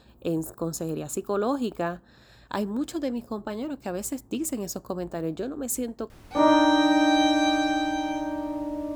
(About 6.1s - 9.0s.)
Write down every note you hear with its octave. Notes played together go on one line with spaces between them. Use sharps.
D4 D#4 D#5 G5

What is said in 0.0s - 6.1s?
en consejería psicológica, hay muchos de mis compañeros que a veces dicen esos comentarios, yo no me siento